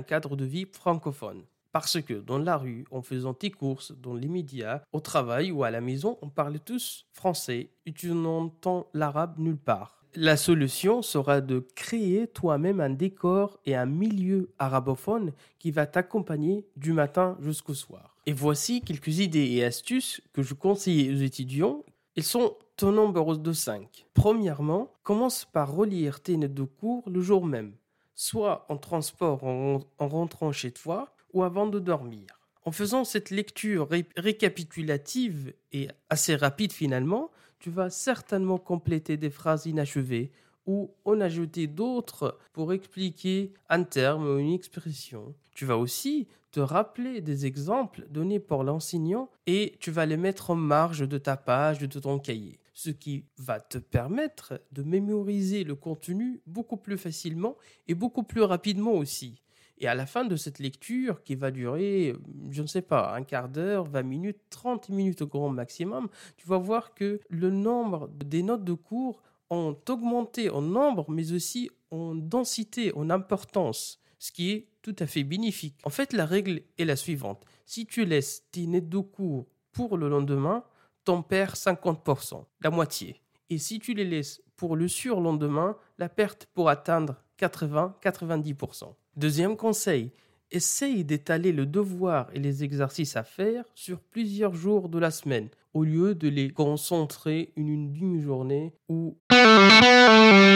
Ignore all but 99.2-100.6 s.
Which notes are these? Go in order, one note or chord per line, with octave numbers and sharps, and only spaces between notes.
B3
A3
G3
A3
B3
A3
G3